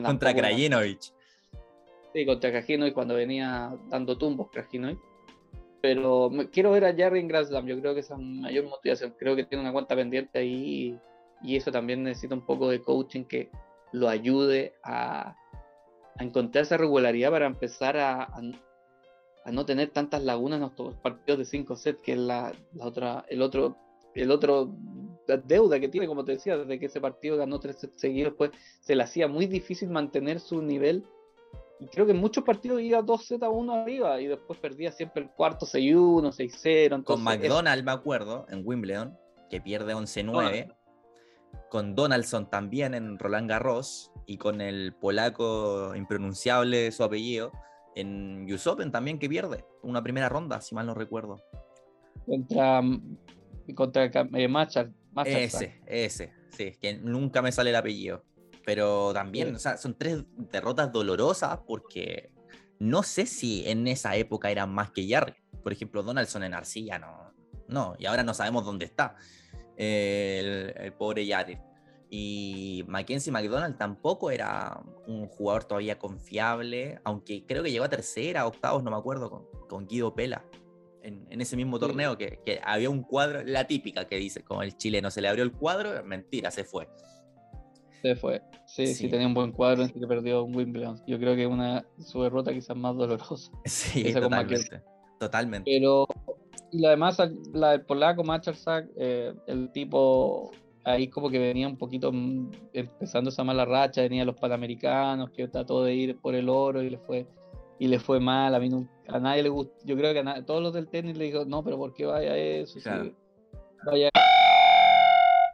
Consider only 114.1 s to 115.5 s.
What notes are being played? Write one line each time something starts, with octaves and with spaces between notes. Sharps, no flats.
F5 F#5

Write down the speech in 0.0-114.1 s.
Contra Krajinovic. Sí, contra y cuando venía dando tumbos Krajinovic. Pero quiero ver a Jerry en Grand Slam, yo creo que esa es mayor motivación. Creo que tiene una cuenta pendiente ahí y, eso también necesita un poco de coaching que lo ayude a, encontrar esa regularidad para empezar a, a, no tener tantas lagunas en los partidos de 5 sets, que es la, otra, el otro, el otro deuda que tiene, como te decía, desde que ese partido ganó tres sets seguidos, pues se le hacía muy difícil mantener su nivel y creo que en muchos partidos iba 2Z1 arriba y después perdía siempre el cuarto 6-1, 6-0. Con McDonald, me acuerdo, en Wimbledon, que pierde 11-9. Con Donaldson también en Roland Garros y con el polaco impronunciable de su apellido en US Open también que pierde una primera ronda, si mal no recuerdo. Contra, contra eh, Ese, ese, sí, que nunca me sale el apellido. Pero también, o sea, son tres derrotas dolorosas porque no sé si en esa época eran más que Jarry. Por ejemplo, Donaldson en Arcilla no, no, y ahora no sabemos dónde está el, pobre Jarry. Y Mackenzie McDonald tampoco era un jugador todavía confiable, aunque creo que llegó a tercera, octavos, no me acuerdo, con, con Guido Pela. en, ese mismo torneo, que, que, había un cuadro, la típica que dice, como el chileno se le abrió el cuadro, mentira, se fue. Se fue. Sí, sí, tenía un buen cuadro, en que perdió un Wimbledon. Yo creo que una su derrota quizás más dolorosa. Sí, totalmente. Totalmente. Pero y además la del polaco Macharsak, eh, el tipo ahí como que venía un poquito mm, empezando esa mala racha, venía los panamericanos, que trató de ir por el oro y le fue y le fue mal, a mí a nadie le gustó, yo creo que a todos los del tenis le dijo, no, pero ¿por qué vaya eso? vaya